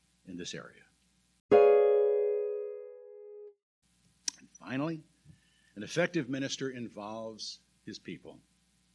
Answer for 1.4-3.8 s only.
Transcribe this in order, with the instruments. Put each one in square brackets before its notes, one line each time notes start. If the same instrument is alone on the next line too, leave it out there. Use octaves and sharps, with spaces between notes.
[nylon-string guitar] G#4 B4 C#5 D5 F5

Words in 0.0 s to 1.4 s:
in this area.